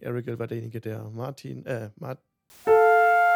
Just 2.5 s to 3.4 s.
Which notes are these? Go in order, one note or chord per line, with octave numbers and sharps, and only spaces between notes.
A4 F5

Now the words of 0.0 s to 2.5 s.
Arigel war derjenige, der Martin, äh, Mart